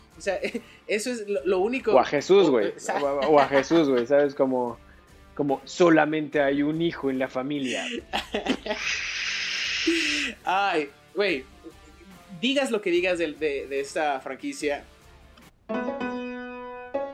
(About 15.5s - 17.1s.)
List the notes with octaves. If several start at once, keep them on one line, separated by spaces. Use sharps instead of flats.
A3
B3
C#4
B3
C#4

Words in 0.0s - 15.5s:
O sea, eso es lo, único. O a Jesús, güey. O, a Jesús, güey. ¿Sabes? Como, como solamente hay un hijo en la familia. Ay, güey. Digas lo que digas de, de, esta franquicia.